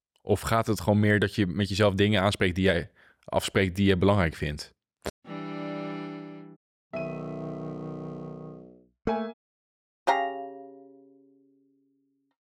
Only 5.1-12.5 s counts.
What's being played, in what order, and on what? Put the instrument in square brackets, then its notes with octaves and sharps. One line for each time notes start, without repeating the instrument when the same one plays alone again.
[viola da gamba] E3 G3 D4
[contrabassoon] B1 [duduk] D#3 [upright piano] E5 D#7
[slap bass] A3 [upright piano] A#3 E5 G#5
[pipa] C#3 G4 F5 A#5